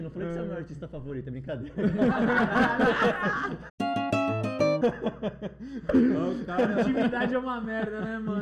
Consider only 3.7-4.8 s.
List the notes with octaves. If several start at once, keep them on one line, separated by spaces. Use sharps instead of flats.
C#4 F5
C#4
C#4 E5
A2
C4 D#5
D#3 D5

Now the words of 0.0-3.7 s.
Não falei que você é o meu artista favorito, é brincadeira.